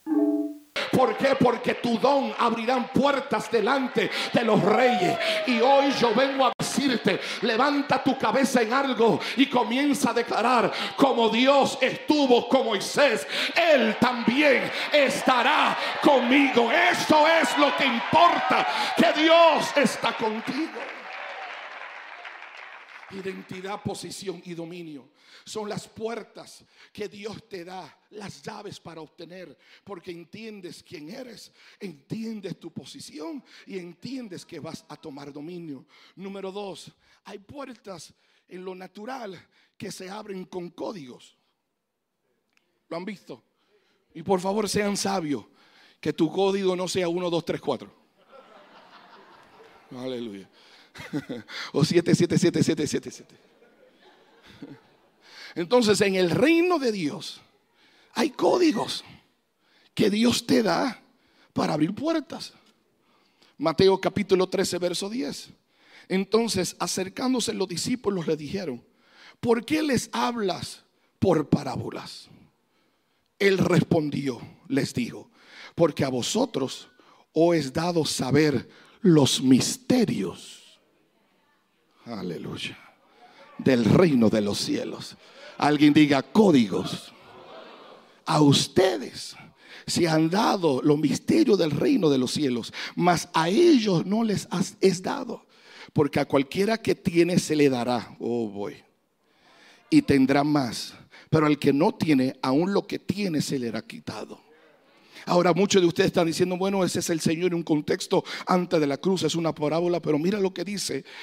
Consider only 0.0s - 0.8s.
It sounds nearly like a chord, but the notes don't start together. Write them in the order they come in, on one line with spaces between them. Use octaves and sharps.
D#4 D4 G#4 E5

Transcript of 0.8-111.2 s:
¿Por qué? Porque tu don abrirán puertas delante de los reyes. Y hoy yo vengo a decirte, levanta tu cabeza en algo y comienza a declarar como Dios estuvo con Moisés, Él también estará conmigo. Eso es lo que importa, que Dios está contigo. Identidad, posición y dominio son las puertas que Dios te da, las llaves para obtener, porque entiendes quién eres, entiendes tu posición y entiendes que vas a tomar dominio. Número dos, hay puertas en lo natural que se abren con códigos. ¿Lo han visto? Y por favor sean sabios, que tu código no sea 1, 2, 3, 4. Aleluya. O 77777. Entonces, en el reino de Dios hay códigos que Dios te da para abrir puertas. Mateo capítulo 13, verso 10. Entonces, acercándose los discípulos le dijeron, ¿por qué les hablas por parábolas? Él respondió, les dijo, porque a vosotros os es dado saber los misterios Aleluya. Del reino de los cielos. Alguien diga códigos. A ustedes se han dado los misterios del reino de los cielos, mas a ellos no les has, es dado. Porque a cualquiera que tiene se le dará. Oh, voy. Y tendrá más. Pero al que no tiene, aún lo que tiene se le hará quitado. Ahora muchos de ustedes están diciendo, bueno, ese es el Señor en un contexto antes de la cruz, es una parábola, pero mira lo que dice